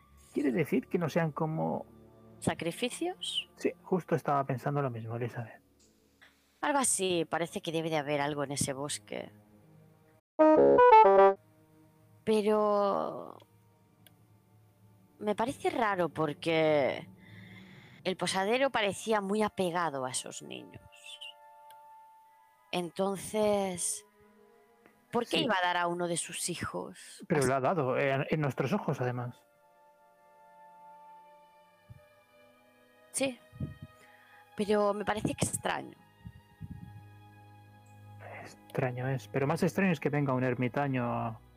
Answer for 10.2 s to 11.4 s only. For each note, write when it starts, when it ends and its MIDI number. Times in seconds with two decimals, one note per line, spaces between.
10.39 10.53 63
10.57 10.75 37
10.78 10.91 71
10.91 11.04 69
11.04 11.17 55
11.17 11.27 55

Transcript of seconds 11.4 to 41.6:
Pero... Me parece raro porque el posadero parecía muy apegado a esos niños. Entonces... ¿Por qué Sí. iba a dar a uno de sus hijos? Pero lo ha dado, eh, en nuestros ojos además. Sí, Pero me parece extraño. Extraño es, pero más extraño es que venga un ermitaño